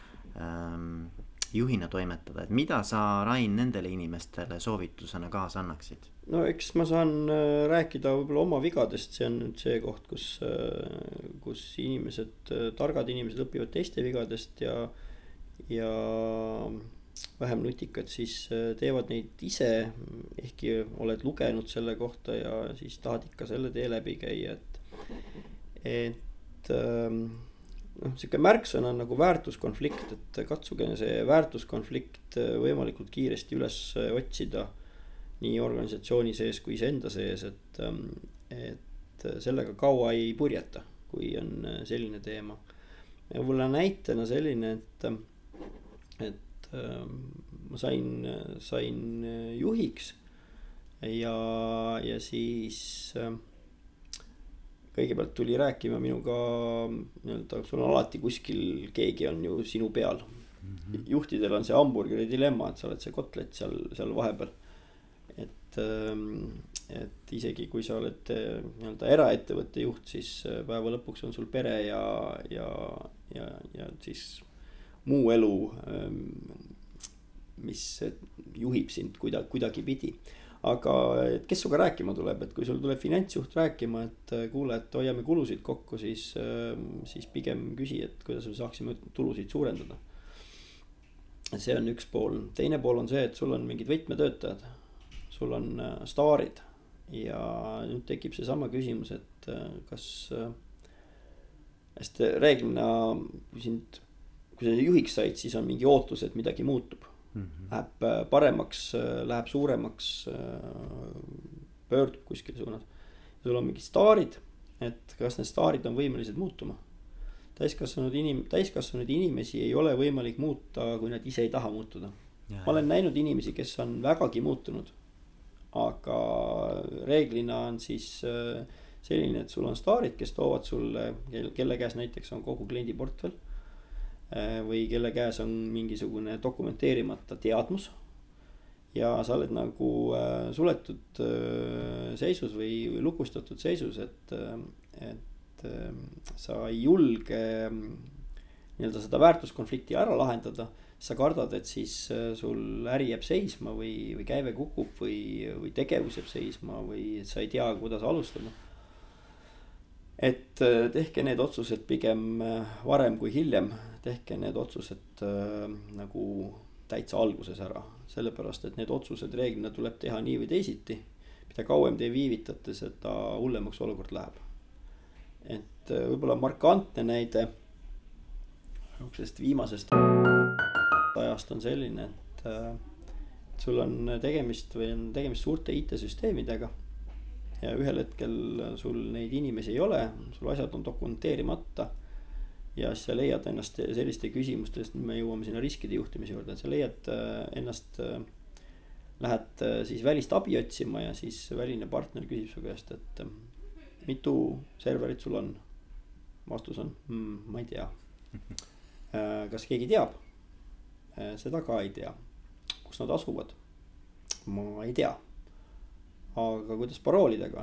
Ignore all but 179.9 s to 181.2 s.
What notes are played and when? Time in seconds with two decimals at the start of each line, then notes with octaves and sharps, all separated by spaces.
179.92 B2 F#3 A3 D#6
180.25 F6
180.59 F#6
180.75 F6
180.92 D#6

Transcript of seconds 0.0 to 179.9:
ähm, juhina toimetada, et mida sa, Rain, nendele inimestele soovitusena kaasa annaksid? No eks ma saan äh, rääkida võib-olla oma vigadest, see on nüüd see koht, kus, äh, kus inimesed, äh, targad inimesed õpivad teiste vigadest ja, ja vähem nutikad siis teevad neid ise. ehkki oled lugenud selle kohta ja siis tahad ikka selle tee läbi käia, et, et ähm, noh, sihuke märksõna on nagu väärtuskonflikt, et katsuge see väärtuskonflikt võimalikult kiiresti üles otsida nii organisatsiooni sees kui iseenda sees, et, ähm, et sellega kaua ei purjeta, kui on äh, selline teema. ja võib-olla näitena selline, et, et ähm, ma sain, sain äh, juhiks ja, ja siis kõigepealt tuli rääkima minuga nii-öelda, sul on alati kuskil keegi on ju sinu peal mm. -hmm. juhtidel on see hamburgeri dilemma, et sa oled see kotlet seal, seal vahepeal et, ähm, et isegi kui sa oled äh, nii-öelda eraettevõtte juht, siis äh, päeva lõpuks on sul pere ja, ja, ja, ja siis muu elu. Ähm, mis juhib sind kuida-, kuidagipidi aga et kes sinuga rääkima tuleb, et kui sul tuleb finantsjuht rääkima, et äh, kuule, et hoiame kulusid kokku, siis, ähm, siis pigem küsi, et kuidas me saaksime tulusid suurendada. see on üks pool, teine pool on see, et sul on mingid võtmetöötajad sul on äh, staarid ja nüüd tekib seesama küsimus, et äh, kas. Äh, sest reeglina, kui sind, kui sa juhiks said, siis on mingi ootus, et midagi muutub. mm. -hmm. Läheb äh, paremaks, äh, läheb suuremaks, pöördub kuskile suunas. sul on mingid staarid, et kas need staarid on võimelised muutuma. täiskasvanud inim-, täiskasvanud inimesi ei ole võimalik muuta, kui nad ise ei taha muutuda. ma olen näinud inimesi, kes on vägagi muutunud. Aga reeglina on siis äh, selline, et sul on staarid, kes toovad sulle, kelle käes näiteks on kogu kliendiportfell. Äh, või kelle käes on mingisugune dokumenteerimata teadmus. ja sa oled nagu äh, suletud seisus või lukustatud seisus, et, et sa ei julge nii-öelda seda väärtuskonflikti ära lahendada sa kardad, et siis sul äri jääb seisma või, või käive kukub või, või tegevus jääb seisma või sa ei tea, kuidas alustada et äh, tehke need otsused pigem äh, varem kui hiljem, tehke need otsused äh, nagu täitsa alguses ära, sellepärast et need otsused reeglina tuleb teha nii või teisiti. mida kauem te viivitate, seda hullemaks olukord läheb. et võib-olla markantne näide sihukesest viimasest